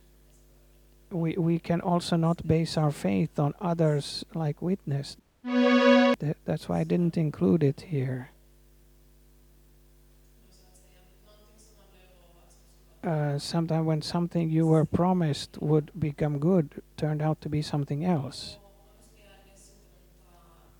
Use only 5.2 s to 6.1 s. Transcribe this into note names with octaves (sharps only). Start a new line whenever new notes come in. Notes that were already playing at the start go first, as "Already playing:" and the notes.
B3 C#5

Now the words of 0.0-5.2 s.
We we can also not base our faith on others like witness.